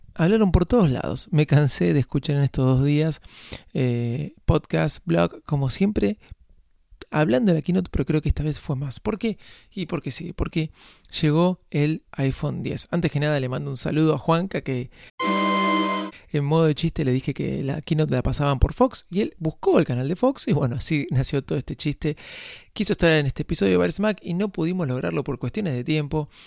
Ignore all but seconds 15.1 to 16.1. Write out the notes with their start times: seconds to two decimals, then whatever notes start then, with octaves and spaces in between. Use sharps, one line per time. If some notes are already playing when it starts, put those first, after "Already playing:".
15.20 G3 D#4 E4 B4 C6